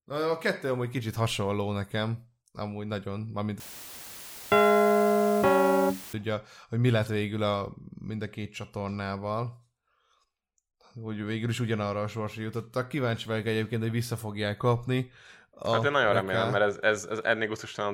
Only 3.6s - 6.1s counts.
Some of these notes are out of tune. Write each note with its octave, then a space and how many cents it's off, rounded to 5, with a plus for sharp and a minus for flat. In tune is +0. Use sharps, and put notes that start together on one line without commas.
G#3 +0 F5 -40
G3 -35 C#4 +0